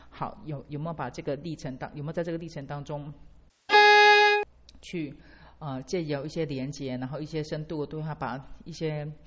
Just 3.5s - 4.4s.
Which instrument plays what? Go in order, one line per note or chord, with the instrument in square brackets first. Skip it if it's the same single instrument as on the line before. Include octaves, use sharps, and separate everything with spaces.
[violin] G#4